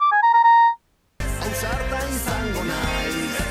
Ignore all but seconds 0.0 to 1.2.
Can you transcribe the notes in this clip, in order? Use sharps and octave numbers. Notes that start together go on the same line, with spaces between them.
D6
G#5
A#5
A#5
A#5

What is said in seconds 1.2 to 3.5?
Hausarta izango naiz.